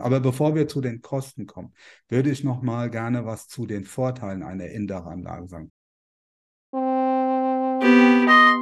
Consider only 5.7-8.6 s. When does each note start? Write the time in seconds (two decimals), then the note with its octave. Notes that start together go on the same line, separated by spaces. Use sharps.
6.75 C4
7.81 B3 G4
8.28 D#5 C6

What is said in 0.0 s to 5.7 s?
Aber bevor wir zu den Kosten kommen, würde ich noch mal gerne was zu den Vorteilen einer Indachanlage sagen.